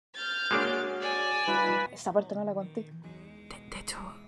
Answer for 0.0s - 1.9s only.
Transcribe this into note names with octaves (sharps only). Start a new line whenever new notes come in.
F6 G6 A6
G#3 A#3 D4 F#4 G#4 C#5
D5 G#5 E6
G3 D#4 F4 B4